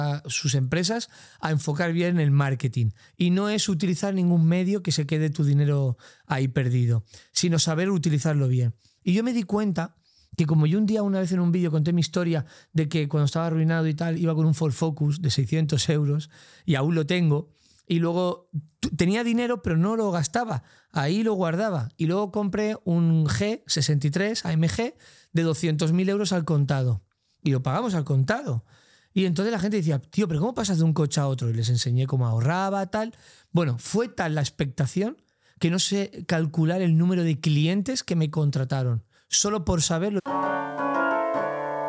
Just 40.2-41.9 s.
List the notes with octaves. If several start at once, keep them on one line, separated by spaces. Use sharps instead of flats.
D3 F#3 C#4
D4 F5 G5
C#4 B4
E4 A#4 C5
A4
D3 D4 C#5 D5